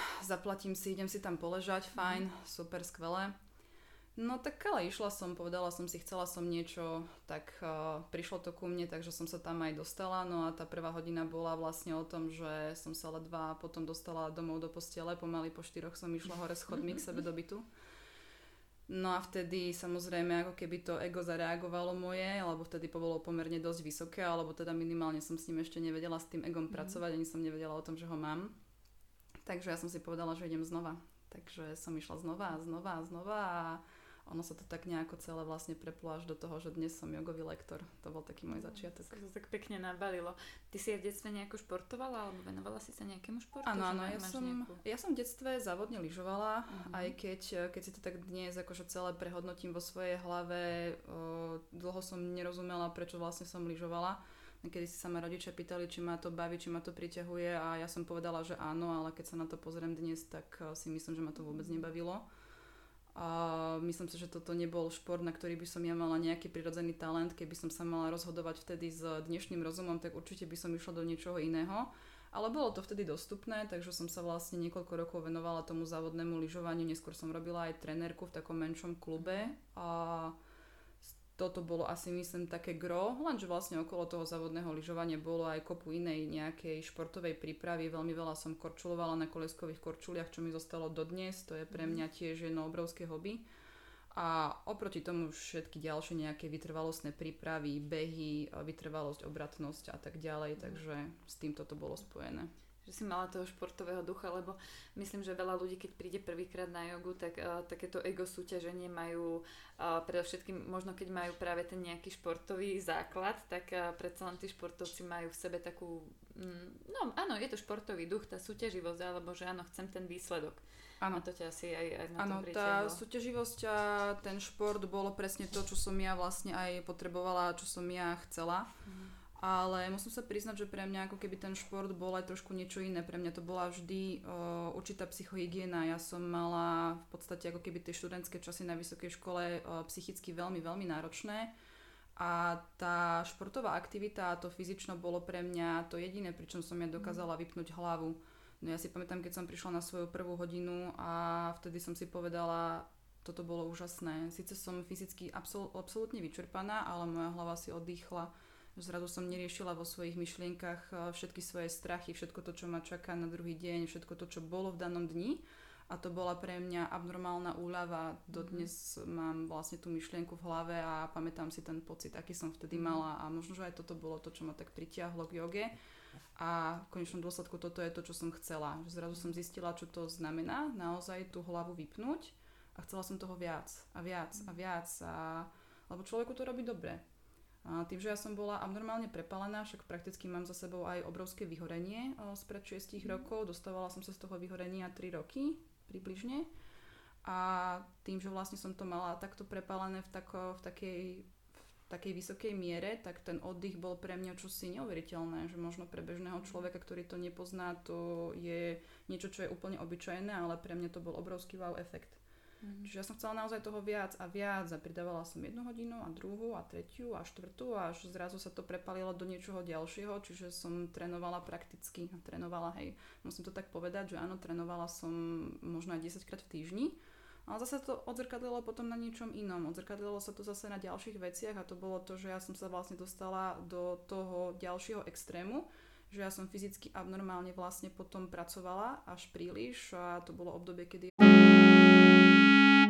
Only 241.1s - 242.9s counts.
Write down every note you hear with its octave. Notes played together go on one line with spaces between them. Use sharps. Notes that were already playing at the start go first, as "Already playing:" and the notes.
F#3 G#3 C#4